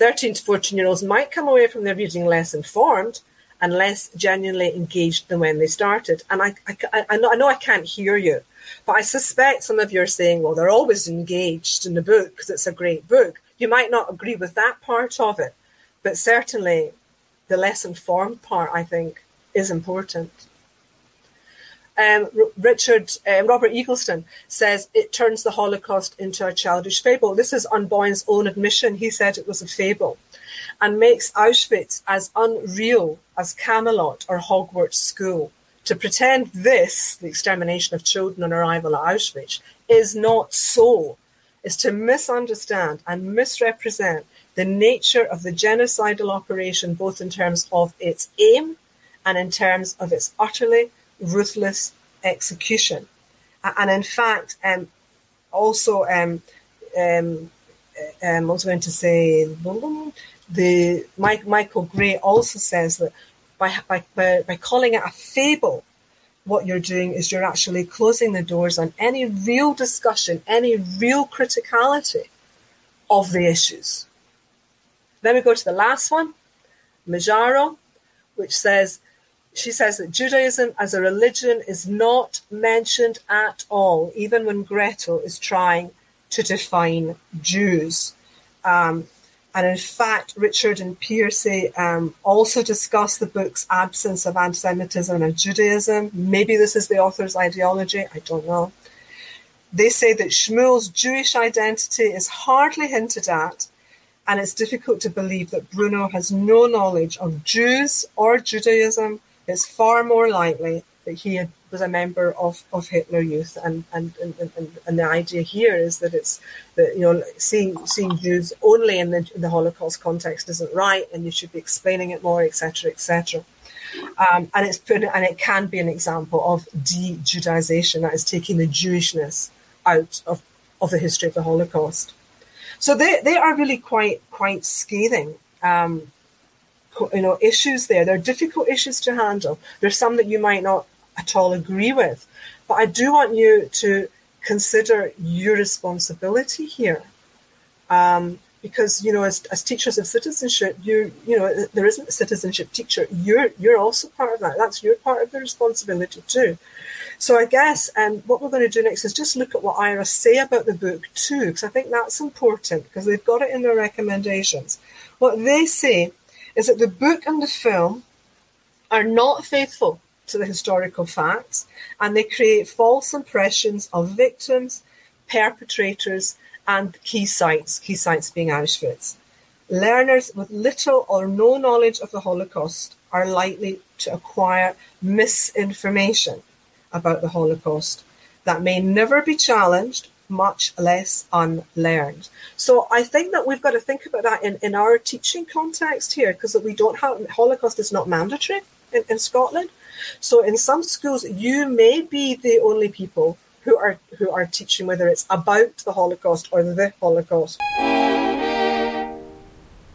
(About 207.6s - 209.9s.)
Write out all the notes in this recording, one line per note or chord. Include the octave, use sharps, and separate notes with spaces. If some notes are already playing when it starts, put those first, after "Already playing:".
Already playing: G#5
A#3 C#4 E4 G4
A#3 D#4 G4